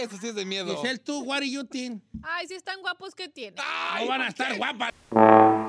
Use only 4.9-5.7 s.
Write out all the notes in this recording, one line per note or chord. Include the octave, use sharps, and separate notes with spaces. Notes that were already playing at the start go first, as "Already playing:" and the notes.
A2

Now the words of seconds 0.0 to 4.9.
Eso sí es de miedo. Giselle, tú, what do you think? Ay, si están guapos, ¿qué tiene? No van a estar guapas.